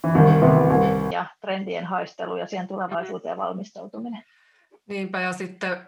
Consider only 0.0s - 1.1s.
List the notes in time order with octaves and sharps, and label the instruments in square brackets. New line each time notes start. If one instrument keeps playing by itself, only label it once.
[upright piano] E3
[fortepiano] C2 [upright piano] D#3
[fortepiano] C3 E3 B3
C2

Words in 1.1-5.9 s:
ja trendien haistelu ja siihen tulevaisuuteen valmistautuminen. Niinpä ja sitten